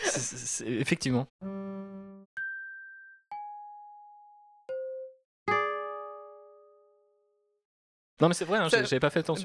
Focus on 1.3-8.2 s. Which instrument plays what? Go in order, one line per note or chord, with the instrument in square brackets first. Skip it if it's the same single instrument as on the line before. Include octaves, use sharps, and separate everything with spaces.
[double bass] G3
[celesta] G6
G#5
C5
[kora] G#4 D5